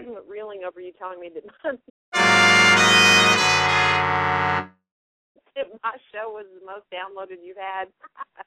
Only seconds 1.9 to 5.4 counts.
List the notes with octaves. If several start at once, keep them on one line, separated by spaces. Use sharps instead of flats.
G#2 F#3 A#3 F4 D5 F5
B4 D#5
F#2 D3 F#3 G#4 B4
F4 G#4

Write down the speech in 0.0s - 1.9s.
reeling over you telling me that my,